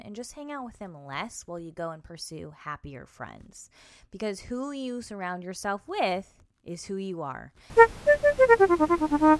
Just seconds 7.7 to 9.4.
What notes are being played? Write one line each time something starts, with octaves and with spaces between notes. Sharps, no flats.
A#4
D5
D5
C5
A#4
G4
F4
D#4
F4
D#4
D4
D#4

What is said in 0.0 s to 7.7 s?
and just hang out with them less while you go and pursue happier friends. Because who you surround yourself with is who you are.